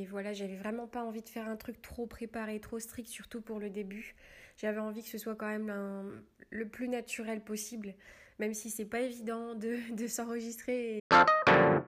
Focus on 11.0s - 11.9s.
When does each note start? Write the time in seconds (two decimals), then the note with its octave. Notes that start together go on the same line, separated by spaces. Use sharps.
11.11 F2 D4 A4 C5 F5
11.28 D#5
11.47 F#2 A#2 D3 F3 G3